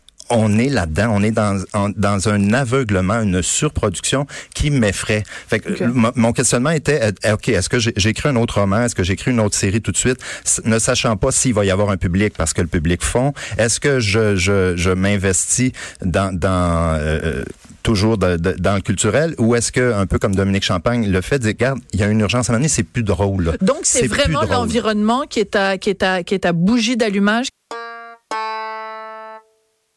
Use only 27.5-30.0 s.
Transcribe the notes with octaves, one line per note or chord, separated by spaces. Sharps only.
A#3
A3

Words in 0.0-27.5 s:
on est là-dedans, on est dans, dans un aveuglement, une surproduction qui m'effraie. Fait que mon questionnement était, euh, OK, est-ce que j'écris un autre roman, est-ce que j'écris une autre série tout de suite, ne sachant pas s'il va y avoir un public parce que le public fond, est-ce que je, je, je m'investis dans, dans euh, toujours dans le culturel ou est-ce que, un peu comme Dominique Champagne le fait, dire, regarde, il y a une urgence à mener, c'est plus drôle. Donc, c'est vraiment l'environnement qui est ta, qui est ta, qui est ta bougie d'allumage,